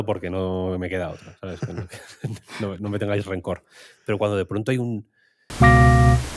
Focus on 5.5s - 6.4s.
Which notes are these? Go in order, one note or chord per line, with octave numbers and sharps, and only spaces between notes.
C#2 B2 F5 D6 A#6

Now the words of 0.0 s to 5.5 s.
porque no me queda otra, ¿sabes? No, me tengáis rencor. Pero cuando de pronto hay un,